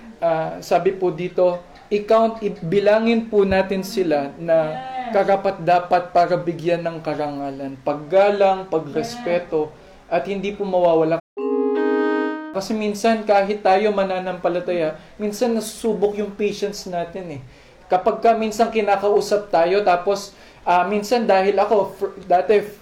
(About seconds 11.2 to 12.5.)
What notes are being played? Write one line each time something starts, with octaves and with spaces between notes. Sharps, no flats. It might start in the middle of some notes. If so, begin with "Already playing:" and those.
C4 C#4 G#4 A#4
D#4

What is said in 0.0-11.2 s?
ah, sabi po dito, i-count, bilangin po natin sila na karapat dapat para bigyan ng karangalan, paggalang, pagrespeto, at hindi po mawawala.